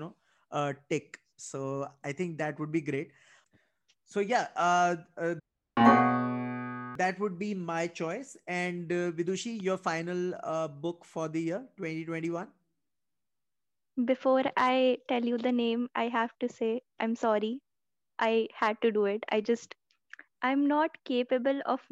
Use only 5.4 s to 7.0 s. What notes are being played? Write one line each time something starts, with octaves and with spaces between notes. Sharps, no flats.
A#2
B2 G#4 C#5 F#5 C#6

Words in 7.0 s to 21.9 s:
that would be my choice. And uh, vidushi your final uh, book for the year 2021 before i tell you the name i have to say i'm sorry. I had to do it. I just I'm not capable of